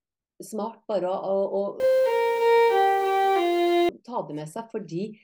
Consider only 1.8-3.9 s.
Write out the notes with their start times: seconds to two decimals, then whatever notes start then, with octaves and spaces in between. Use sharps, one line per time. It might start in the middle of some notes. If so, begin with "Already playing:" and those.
Already playing: C5
2.06 A#4
2.39 A#4
2.71 G4
3.03 G4
3.36 F4